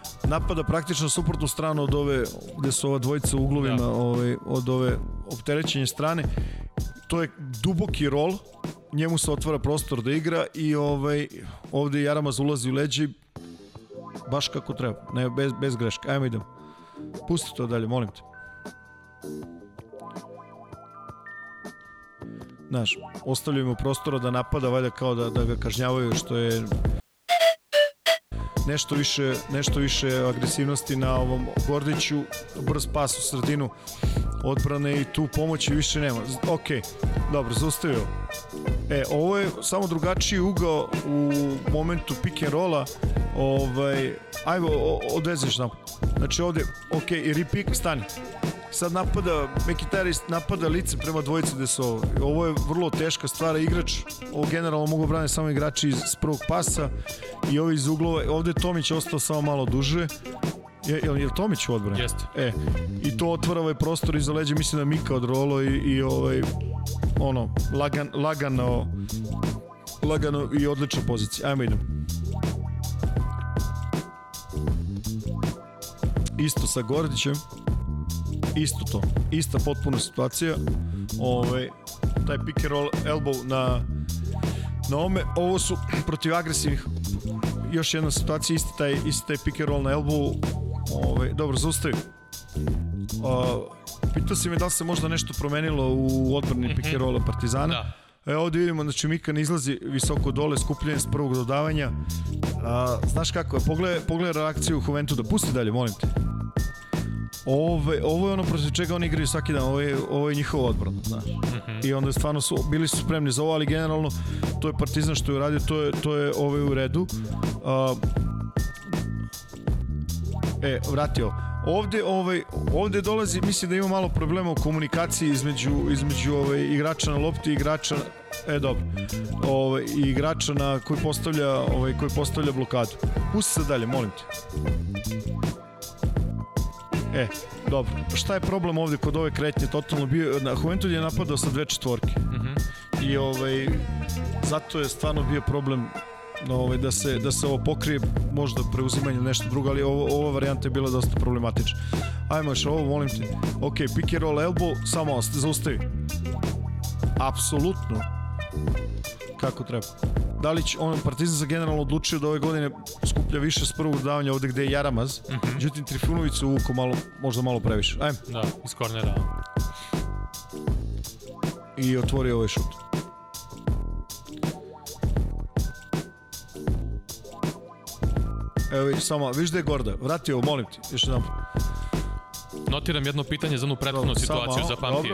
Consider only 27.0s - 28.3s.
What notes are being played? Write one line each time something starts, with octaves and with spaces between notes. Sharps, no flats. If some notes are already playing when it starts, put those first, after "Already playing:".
F5
E5
D5
E5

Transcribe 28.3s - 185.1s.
nešto više, nešto više agresivnosti na ovom Gordiću, brz pas u sredinu odbrane i tu pomoći više nema. Ok, dobro, zaustavio. E, ovo je samo drugačiji ugao u momentu pick and rolla. Ovaj, ajmo, odvezeš nam. Znači ovde, ok, i repick, stani. Sad napada, Mekitarist napada lice prema dvojici Desova. Ovo je vrlo teška stvar, igrač, ovo generalno mogu brane samo igrači iz prvog pasa i ovi iz uglova, ovde je Tomić ostao samo malo duže, Je, je, je Tomić u odbrani? Jeste. E, i to otvara ovaj prostor iza leđa, mislim da Mika od Rolo i, i ovaj, ono, lagan, lagano, lagano i odlična pozicija. Ajmo idemo. Isto sa Gordićem. Isto to. Ista potpuna situacija. Ovaj, taj pick and roll elbow na na ome. Ovo su protiv agresivnih još jedna situacija, isti taj, isti taj pick and roll na elbow. Ovaj, dobro, zaustavi. Uh, pitao si me da li se možda nešto promenilo u odbrani mm -hmm. pick and rolla Partizana. Da. E, ovde vidimo, znači Mika ne izlazi visoko dole, skupljenje s prvog dodavanja. A, znaš kako je, pogledaj, pogledaj reakciju Juventu, da pusti dalje, molim te. Ove, ovo je ono protiv čega oni igraju svaki dan, ovo je, ovo je njihova odbrana, znaš. Mm -hmm. I onda stvarno su, bili su spremni za ovo, ali generalno to je Partizan što je uradio, to je, to je ove u redu. Uh, e, vratio. Ovde, ovaj, ovde dolazi, mislim da ima malo problema u komunikaciji između, između ovaj, igrača na lopti i igrača E dobro. Ovaj igrača na koji postavlja, ovaj koji postavlja blokadu. Pusti se dalje, molim te. E, dobro. Šta je problem ovde kod ove kretnje? Totalno bio, na Juventud je napadao sa dve četvorke. Mm -hmm. I ovaj, zato je stvarno bio problem no, ovaj, da, se, da se ovo pokrije, možda preuzimanje ili nešto drugo, ali ovo, ova varijanta je bila dosta problematična. Ajmo još ovo, molim te. Ok, pick and roll elbow, samo zaustavi. Apsolutno. Kako treba. Da li će on Partizan za generalno odlučio da ove godine skuplja više s prvog davanja ovde gde je Jaramaz. Mm -hmm. Međutim, Trifunović se uvuko malo, možda malo previše. Ajme. Da, iz kornera. I otvorio ovaj šut. Evo, samo, viš da je Gorda. Vrati ovo, molim ti, još jedan Notiram jedno pitanje za onu prethodnu situaciju, za pamtije.